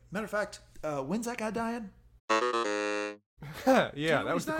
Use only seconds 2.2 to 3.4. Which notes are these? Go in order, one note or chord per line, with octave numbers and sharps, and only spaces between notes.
A2
B2
A#2
G#2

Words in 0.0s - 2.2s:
Matter of fact, uh, when's that guy dying?